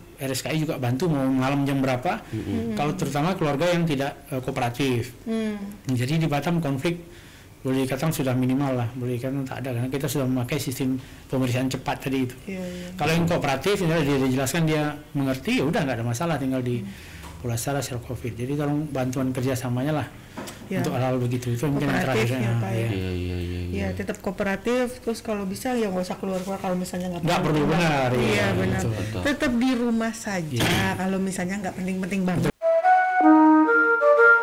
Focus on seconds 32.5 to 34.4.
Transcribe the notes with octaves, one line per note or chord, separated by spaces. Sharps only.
E5
F#5
D#4
A#4
D5
A#4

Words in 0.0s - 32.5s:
RSKI juga bantu mau malam jam berapa. Kalau terutama keluarga yang tidak eh, kooperatif. Hmm. jadi di Batam konflik boleh dikatakan sudah minimal lah boleh dikatakan tak ada karena kita sudah memakai sistem pemeriksaan cepat tadi itu. Iya, iya. kalau yang kooperatif ini dia dijelaskan dia mengerti ya udah nggak ada masalah tinggal di pulasara sel covid jadi tolong bantuan kerjasamanya lah Ya. untuk hal-hal begitu itu mungkin yang terakhir ya, Pak, ya. ya. Iya, iya, iya. Iya, tetap kooperatif. Terus kalau bisa ya nggak usah keluar keluar kalau misalnya nggak Nggak perlu, benar, Iya iya, benar. betul, betul. Tetap di rumah saja kalau misalnya nggak penting-penting banget.